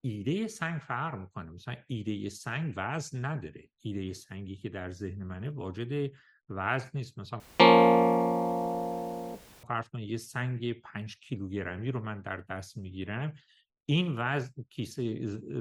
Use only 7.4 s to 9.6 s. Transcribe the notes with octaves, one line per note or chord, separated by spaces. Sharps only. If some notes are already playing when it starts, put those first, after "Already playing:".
F3 A#3 C#4